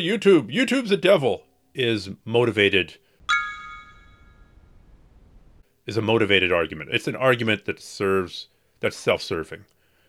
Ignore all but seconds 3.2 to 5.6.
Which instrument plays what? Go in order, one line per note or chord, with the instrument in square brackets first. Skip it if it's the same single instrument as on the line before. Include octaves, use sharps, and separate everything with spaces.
[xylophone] D#6 F6 G#6 C#7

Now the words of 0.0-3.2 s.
YouTube, YouTube's a devil" is motivated